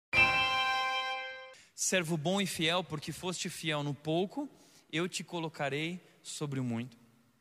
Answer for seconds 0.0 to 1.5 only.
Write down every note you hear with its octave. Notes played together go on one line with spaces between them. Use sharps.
C5 G5 D7 E7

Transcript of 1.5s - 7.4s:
servo bom e fiel, porque foste fiel no pouco, eu te colocarei sobre o muito.